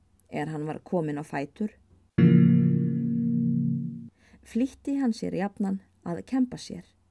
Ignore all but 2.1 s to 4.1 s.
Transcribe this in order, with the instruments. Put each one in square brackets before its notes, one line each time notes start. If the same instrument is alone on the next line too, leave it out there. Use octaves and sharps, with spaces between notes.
[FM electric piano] A2 C#3 E3 F3 A#3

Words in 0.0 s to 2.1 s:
er hann var komin á fætur,